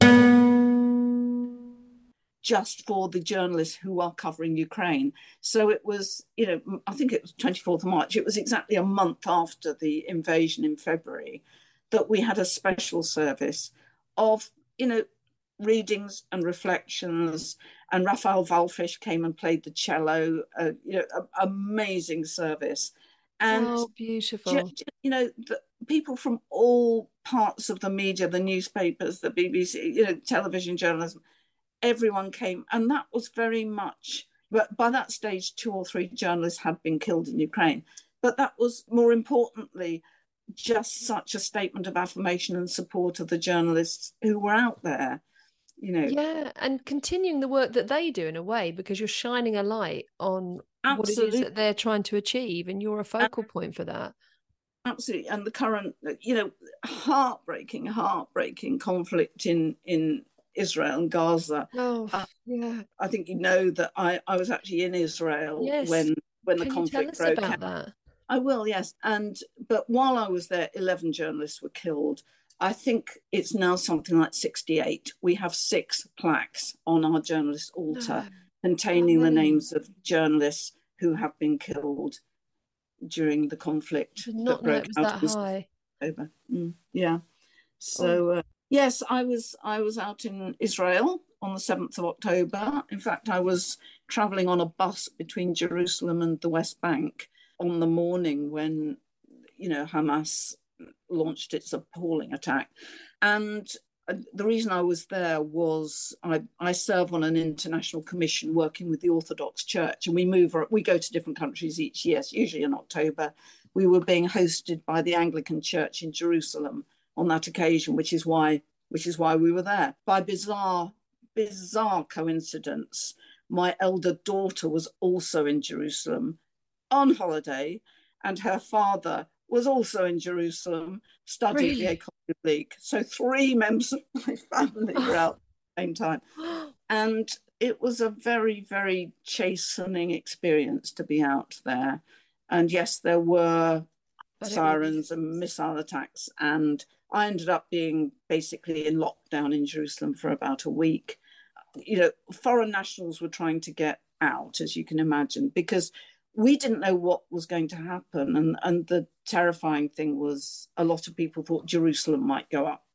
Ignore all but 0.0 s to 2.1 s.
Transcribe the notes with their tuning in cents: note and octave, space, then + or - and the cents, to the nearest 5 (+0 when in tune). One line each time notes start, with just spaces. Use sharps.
B3 -25